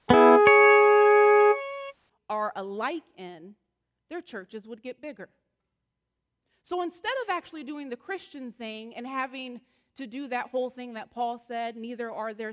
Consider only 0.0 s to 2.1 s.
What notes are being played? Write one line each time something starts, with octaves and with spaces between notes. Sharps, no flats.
B3 E4 G#4
C#5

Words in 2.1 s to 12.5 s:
are alike in, their churches would get bigger. So instead of actually doing the Christian thing and having to do that whole thing that Paul said, neither are there